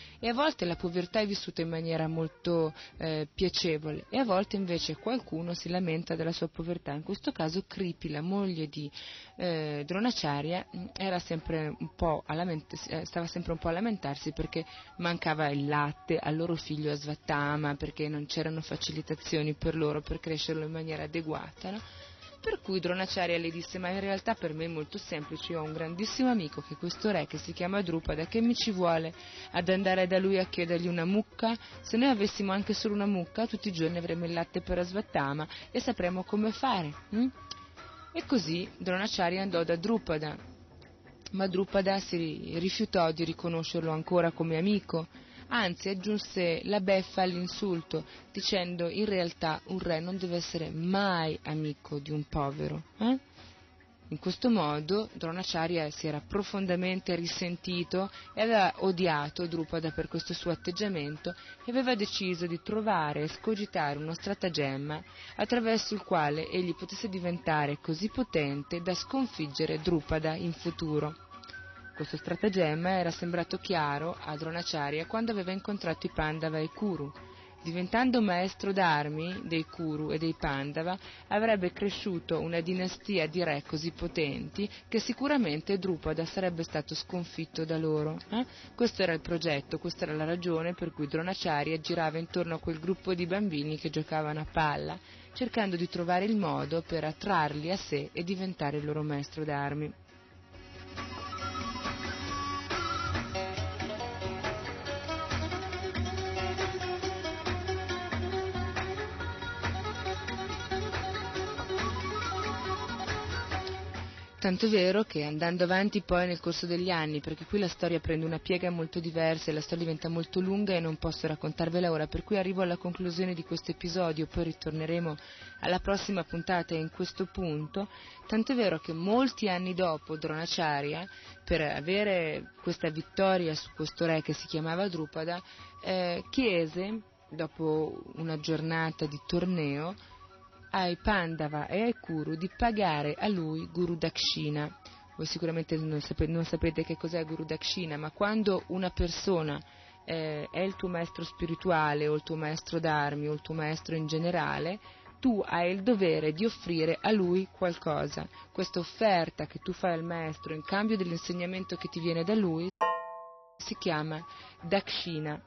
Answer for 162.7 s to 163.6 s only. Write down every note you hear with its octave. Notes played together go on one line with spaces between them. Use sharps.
B4 E5 A5 C6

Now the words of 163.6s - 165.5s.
si chiama Dakshina.